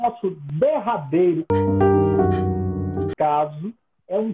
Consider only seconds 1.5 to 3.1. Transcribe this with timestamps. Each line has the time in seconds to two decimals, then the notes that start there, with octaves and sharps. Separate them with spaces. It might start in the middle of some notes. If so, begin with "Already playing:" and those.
Already playing: G2 A#4
1.67 G2
1.81 G4
1.94 D#3
2.14 G4
2.19 F#2 F#4
2.45 F#2
2.71 D3
2.97 D#3 G4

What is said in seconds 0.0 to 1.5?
nosso derradeiro